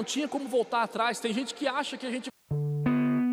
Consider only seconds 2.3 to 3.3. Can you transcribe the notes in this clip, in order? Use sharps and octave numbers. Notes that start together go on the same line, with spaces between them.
D3
B3